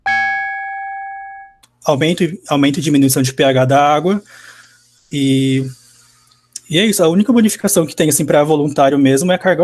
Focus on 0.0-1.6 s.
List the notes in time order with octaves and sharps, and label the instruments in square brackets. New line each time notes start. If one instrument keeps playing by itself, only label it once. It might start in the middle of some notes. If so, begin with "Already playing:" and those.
[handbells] G5 G#6 C#7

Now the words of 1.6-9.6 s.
aumento, aumento e diminuição de pH da água, e, e é isso, a única bonificação que tem assim, para voluntário mesmo é a carga